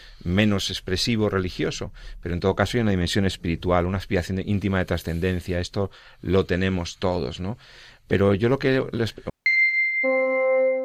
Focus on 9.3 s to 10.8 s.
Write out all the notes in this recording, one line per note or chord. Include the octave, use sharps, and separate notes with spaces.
C7
C4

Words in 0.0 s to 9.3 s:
menos expresivo religioso. Pero en todo caso hay una dimensión espiritual, una aspiración íntima de trascendencia. Esto lo tenemos todos, ¿no? Pero yo lo que les